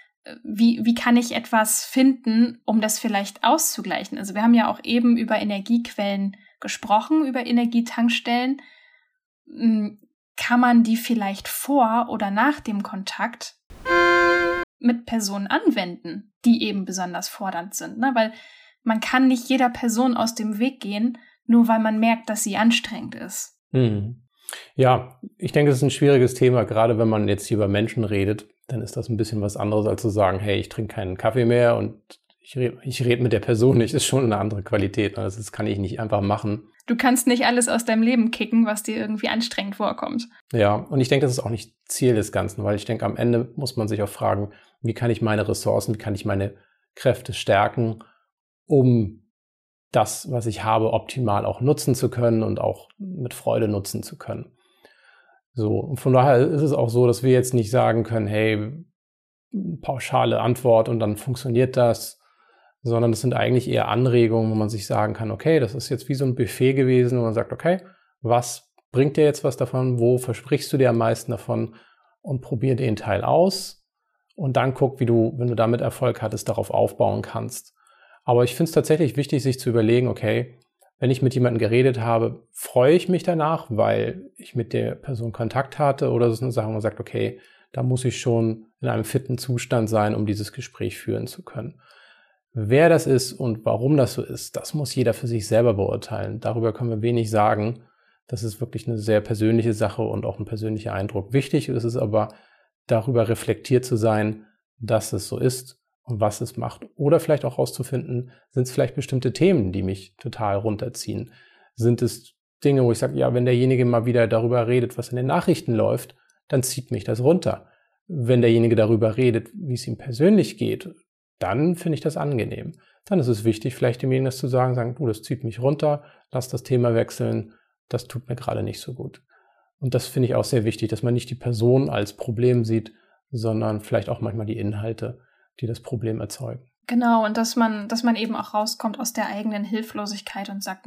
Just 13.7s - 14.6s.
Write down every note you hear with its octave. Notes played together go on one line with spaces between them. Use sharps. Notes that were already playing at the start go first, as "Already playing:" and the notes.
F4 C5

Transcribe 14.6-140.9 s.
mit Personen anwenden, die eben besonders fordernd sind? Ne? Weil man kann nicht jeder Person aus dem Weg gehen, nur weil man merkt, dass sie anstrengend ist. Mhm. Ja, ich denke, es ist ein schwieriges Thema, gerade wenn man jetzt hier über Menschen redet, dann ist das ein bisschen was anderes, als zu sagen, hey, ich trinke keinen Kaffee mehr und ich rede ich red mit der Person nicht, ist schon eine andere Qualität. Also das kann ich nicht einfach machen. Du kannst nicht alles aus deinem Leben kicken, was dir irgendwie anstrengend vorkommt. Ja, und ich denke, das ist auch nicht Ziel des Ganzen, weil ich denke, am Ende muss man sich auch fragen, wie kann ich meine Ressourcen, wie kann ich meine Kräfte stärken, um das, was ich habe, optimal auch nutzen zu können und auch mit Freude nutzen zu können. So, und von daher ist es auch so, dass wir jetzt nicht sagen können, hey, pauschale Antwort und dann funktioniert das, sondern das sind eigentlich eher Anregungen, wo man sich sagen kann, okay, das ist jetzt wie so ein Buffet gewesen, wo man sagt, okay, was bringt dir jetzt was davon, wo versprichst du dir am meisten davon und probier den Teil aus und dann guck, wie du, wenn du damit Erfolg hattest, darauf aufbauen kannst. Aber ich finde es tatsächlich wichtig, sich zu überlegen, okay, wenn ich mit jemandem geredet habe, freue ich mich danach, weil ich mit der Person Kontakt hatte oder ist eine Sache, wo man sagt, okay, da muss ich schon in einem fitten Zustand sein, um dieses Gespräch führen zu können. Wer das ist und warum das so ist, das muss jeder für sich selber beurteilen. Darüber können wir wenig sagen. Das ist wirklich eine sehr persönliche Sache und auch ein persönlicher Eindruck. Wichtig ist es aber, darüber reflektiert zu sein, dass es so ist was es macht. Oder vielleicht auch herauszufinden, sind es vielleicht bestimmte Themen, die mich total runterziehen? Sind es Dinge, wo ich sage, ja, wenn derjenige mal wieder darüber redet, was in den Nachrichten läuft, dann zieht mich das runter. Wenn derjenige darüber redet, wie es ihm persönlich geht, dann finde ich das angenehm. Dann ist es wichtig, vielleicht demjenigen das zu sagen, sagen, du, das zieht mich runter, lass das Thema wechseln, das tut mir gerade nicht so gut. Und das finde ich auch sehr wichtig, dass man nicht die Person als Problem sieht, sondern vielleicht auch manchmal die Inhalte die das Problem erzeugen. Genau, und dass man, dass man eben auch rauskommt aus der eigenen Hilflosigkeit und sagt,